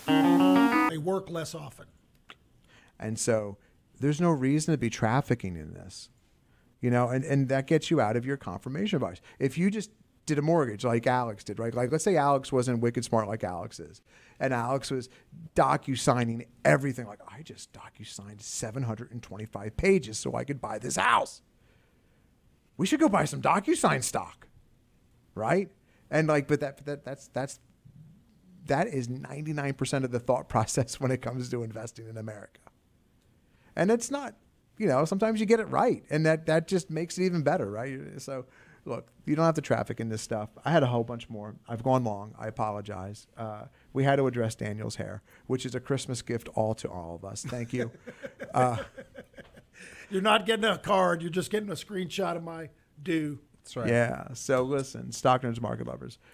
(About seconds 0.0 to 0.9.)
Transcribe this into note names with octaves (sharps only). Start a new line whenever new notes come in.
D#3 C#4
F3
F#3
A#3
B3 D#4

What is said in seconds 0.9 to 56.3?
they work less often. And so there's no reason to be trafficking in this. You know, and, and that gets you out of your confirmation bias. If you just did a mortgage like Alex did, right? Like let's say Alex wasn't wicked smart like Alex is. And Alex was docu signing everything. Like, I just docu signed 725 pages so I could buy this house. We should go buy some DocuSign stock. Right? And like, but that, that that's that's that is 99% of the thought process when it comes to investing in America. And it's not, you know, sometimes you get it right, and that that just makes it even better, right? So, look, you don't have to traffic in this stuff. I had a whole bunch more. I've gone long. I apologize. Uh, we had to address Daniel's hair, which is a Christmas gift all to all of us. Thank you. uh, You're not getting a card. You're just getting a screenshot of my due. That's right. Yeah. So listen, stock nerds, market lovers.